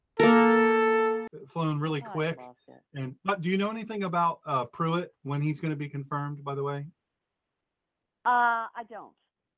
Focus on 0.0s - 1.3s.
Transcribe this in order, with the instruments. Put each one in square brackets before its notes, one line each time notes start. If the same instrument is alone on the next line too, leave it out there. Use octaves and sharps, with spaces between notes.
[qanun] A#3 A#4 [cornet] A4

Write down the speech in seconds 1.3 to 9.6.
flown really oh, quick. And but do you know anything about uh, Pruitt when he's going to be confirmed? By the way. Uh, I don't.